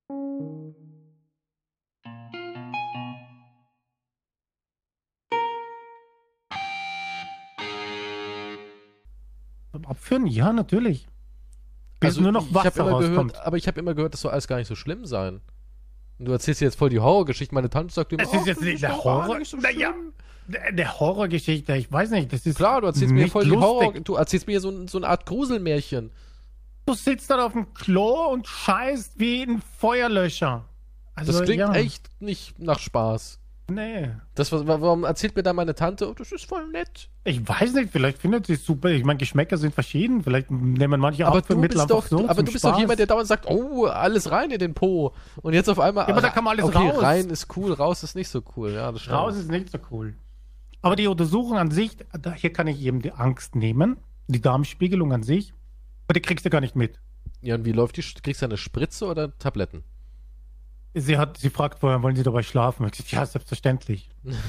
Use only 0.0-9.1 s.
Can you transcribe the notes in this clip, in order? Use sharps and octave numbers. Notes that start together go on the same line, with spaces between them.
C#4
D#3
A#2
F4
B2
G#5
B2
A#4
F2 G5
D#4 G#4